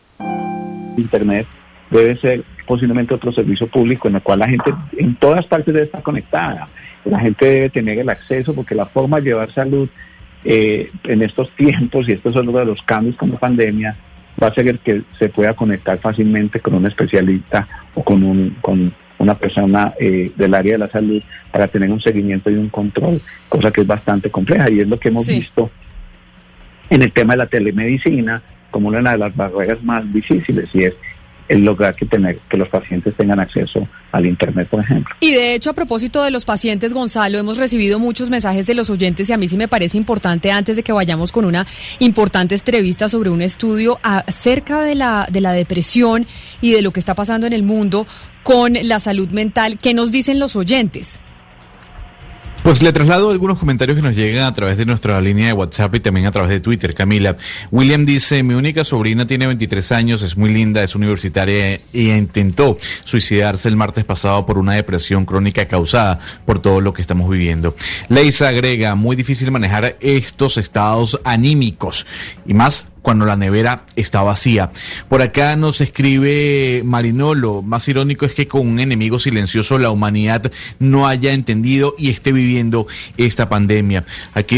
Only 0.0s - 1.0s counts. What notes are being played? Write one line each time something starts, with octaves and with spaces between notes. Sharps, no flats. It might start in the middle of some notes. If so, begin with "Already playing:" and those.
G#2 F3 G5
F#5
G5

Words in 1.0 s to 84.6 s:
Internet, debe ser posiblemente otro servicio público en el cual la gente en todas partes debe estar conectada. La gente debe tener el acceso porque la forma de llevar salud eh, en estos tiempos, y esto es uno de los cambios con la pandemia, va a ser el que se pueda conectar fácilmente con un especialista o con, un, con una persona eh, del área de la salud para tener un seguimiento y un control, cosa que es bastante compleja y es lo que hemos visto en el tema de la telemedicina como una de las barreras más difíciles y es el lograr que tener que los pacientes tengan acceso al internet, por ejemplo. Y de hecho, a propósito de los pacientes, Gonzalo, hemos recibido muchos mensajes de los oyentes y a mí sí me parece importante antes de que vayamos con una importante entrevista sobre un estudio acerca de la de la depresión y de lo que está pasando en el mundo con la salud mental, ¿qué nos dicen los oyentes? Pues le traslado algunos comentarios que nos llegan a través de nuestra línea de WhatsApp y también a través de Twitter, Camila. William dice, mi única sobrina tiene 23 años, es muy linda, es universitaria y intentó suicidarse el martes pasado por una depresión crónica causada por todo lo que estamos viviendo. Leisa agrega, muy difícil manejar estos estados anímicos y más cuando la nevera está vacía. Por acá nos escribe Marinolo, más irónico es que con un enemigo silencioso la humanidad no haya entendido y esté viviendo esta pandemia. Aquí